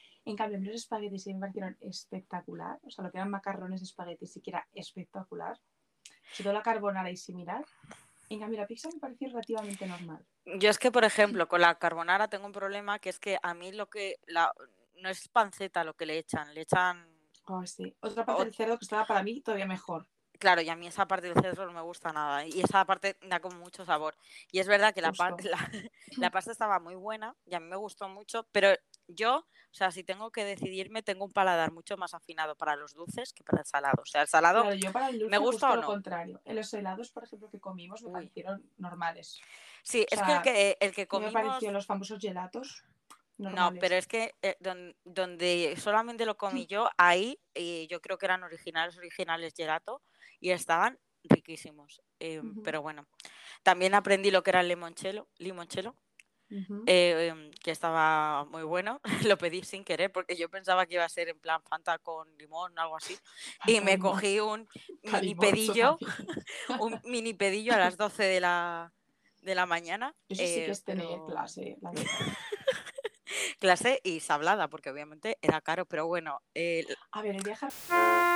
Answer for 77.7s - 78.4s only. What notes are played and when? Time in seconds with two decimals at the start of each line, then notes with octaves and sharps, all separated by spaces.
77.91 A2 F4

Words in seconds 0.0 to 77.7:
En cambio, los espaguetis sí me parecieron espectacular, o sea, lo que eran macarrones, espaguetis, sí que era espectacular, sobre todo la carbonara y similar. En cambio, la pizza me pareció relativamente normal. yo es que, por ejemplo, con la carbonara tengo un problema que es que a mí lo que la, no es panceta lo que le echan, le echan Oh, sí. Otra parte Ot- del cerdo que estaba para mí todavía mejor. Claro, y a mí esa parte del cerdo no me gusta nada. Y esa parte da como mucho sabor. Y es verdad que la, par- Justo. la, la pasta estaba muy buena y a mí me gustó mucho, pero yo, o sea, si tengo que decidirme, tengo un paladar mucho más afinado para los dulces que para el salado. O sea, el salado, Claro, yo para el dulce ¿me gusta o lo contrario. En los helados, por ejemplo, que comimos me Uy. parecieron normales. sí, o es que el que, el que No me comimos... pareció los famosos gelatos No, pero es que eh, don- donde solamente lo comí yo, ahí eh, yo creo que eran originales, originales gelato y estaban riquísimos. Eh, Ujú. Pero bueno, también aprendí lo que era el limoncello Ujú. eh, em, que estaba muy bueno. Lo pedí sin querer porque yo pensaba que iba a ser en plan Fanta con limón o algo así. Y me cogí un mini pedillo, un mini pedillo a las 12 de la, de la mañana. Eso sí eh, que es tener pero- clase, la verdad. Clase y sablada, porque obviamente era caro, pero bueno, eh, A ver, el viaje a